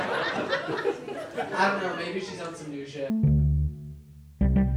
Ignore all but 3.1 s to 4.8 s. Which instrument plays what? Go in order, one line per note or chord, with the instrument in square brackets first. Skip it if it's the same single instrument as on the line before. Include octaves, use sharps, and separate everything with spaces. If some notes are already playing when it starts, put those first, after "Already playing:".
Already playing: [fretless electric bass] A3
D2 D3
C2 G3
C3
G3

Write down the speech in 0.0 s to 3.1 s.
I don't know. Maybe she's on some new shit.